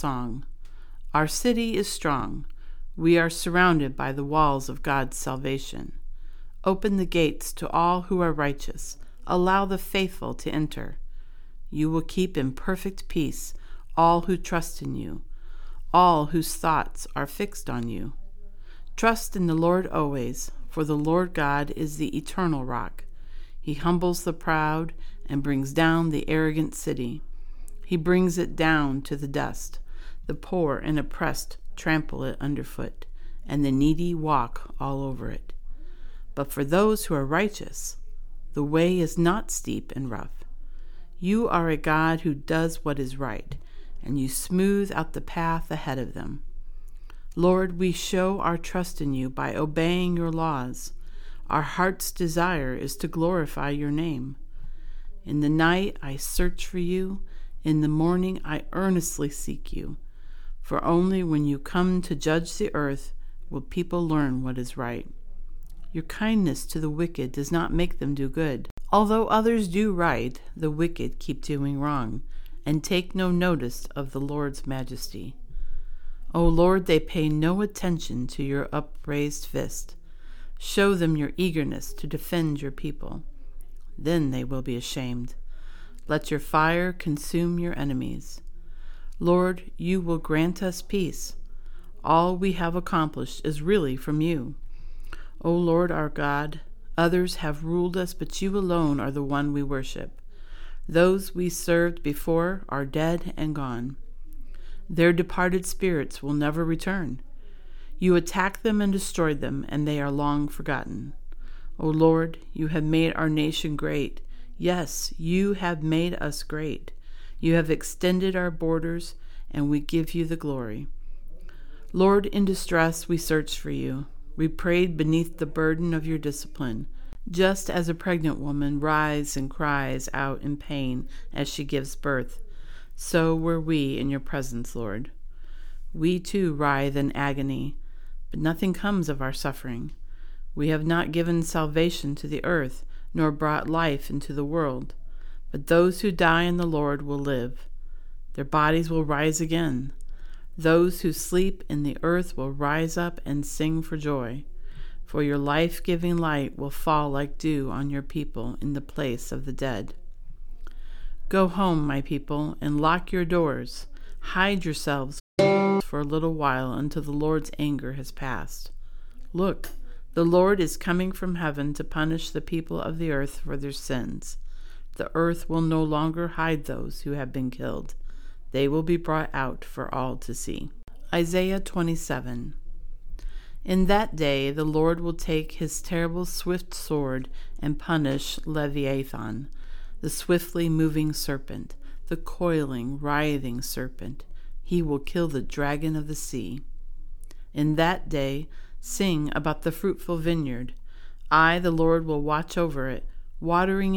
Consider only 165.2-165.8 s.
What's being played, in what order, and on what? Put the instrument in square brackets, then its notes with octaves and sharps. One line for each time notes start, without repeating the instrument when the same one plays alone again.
[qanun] G3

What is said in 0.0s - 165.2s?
song Our city is strong. We are surrounded by the walls of God's salvation. Open the gates to all who are righteous. Allow the faithful to enter. You will keep in perfect peace all who trust in you, all whose thoughts are fixed on you. Trust in the Lord always, for the Lord God is the eternal rock. He humbles the proud and brings down the arrogant city. He brings it down to the dust. The poor and oppressed trample it underfoot, and the needy walk all over it. But for those who are righteous, the way is not steep and rough. You are a God who does what is right, and you smooth out the path ahead of them. Lord, we show our trust in you by obeying your laws. Our heart's desire is to glorify your name. In the night I search for you, in the morning I earnestly seek you. For only when you come to judge the earth will people learn what is right. Your kindness to the wicked does not make them do good. Although others do right, the wicked keep doing wrong, and take no notice of the Lord's majesty. O Lord, they pay no attention to your upraised fist. Show them your eagerness to defend your people. Then they will be ashamed. Let your fire consume your enemies. Lord, you will grant us peace. All we have accomplished is really from you. O Lord our God, others have ruled us, but you alone are the one we worship. Those we served before are dead and gone. Their departed spirits will never return. You attacked them and destroyed them, and they are long forgotten. O Lord, you have made our nation great. Yes, you have made us great. You have extended our borders, and we give you the glory. Lord, in distress we searched for you. We prayed beneath the burden of your discipline, just as a pregnant woman writhes and cries out in pain as she gives birth. So were we in your presence, Lord. We too writhe in agony, but nothing comes of our suffering. We have not given salvation to the earth, nor brought life into the world. But those who die in the Lord will live. Their bodies will rise again. Those who sleep in the earth will rise up and sing for joy. For your life giving light will fall like dew on your people in the place of the dead. Go home, my people, and lock your doors. Hide yourselves